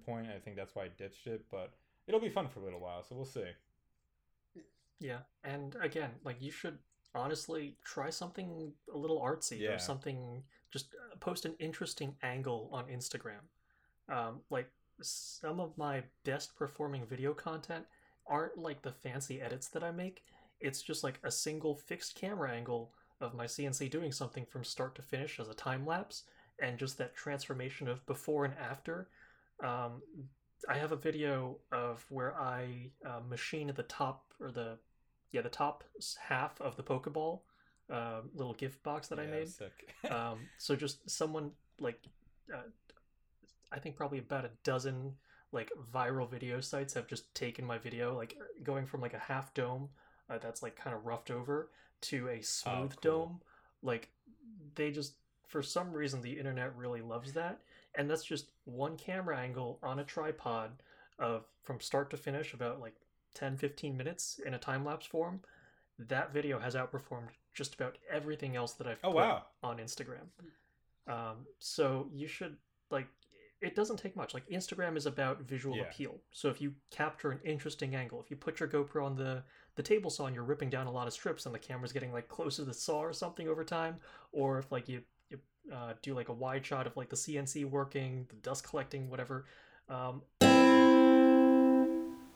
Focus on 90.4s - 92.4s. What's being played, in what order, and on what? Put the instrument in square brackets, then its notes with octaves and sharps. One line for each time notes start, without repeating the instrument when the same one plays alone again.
[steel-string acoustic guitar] C4 E4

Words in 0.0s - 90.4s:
point i think that's why i ditched it but it'll be fun for a little while so we'll see Yeah, and again, like you should honestly try something a little artsy Yeah. or something. Just uh, post an interesting angle on Instagram. Um, like some of my best performing video content aren't like the fancy edits that I make. It's just like a single fixed camera angle of my CNC doing something from start to finish as a time lapse, and just that transformation of before and after. Um, I have a video of where I uh, machine at the top or the yeah the top half of the Pokeball uh, little gift box that I made. Um, so just someone like uh, I think probably about a dozen like viral video sites have just taken my video like going from like a half dome uh, that's like kind of roughed over to a smooth cool. dome like they just for some reason the internet really loves that and that's just one camera angle on a tripod of from start to finish about like 10 15 minutes in a time lapse form that video has outperformed just about everything else that I've oh put wow on Instagram. Um, so you should like it doesn't take much. Like Instagram is about visual Yeah. appeal. So if you capture an interesting angle, if you put your GoPro on the the table saw and you're ripping down a lot of strips and the camera's getting like close to the saw or something over time, or if like you you uh, do like a wide shot of like the CNC working, the dust collecting, whatever, um,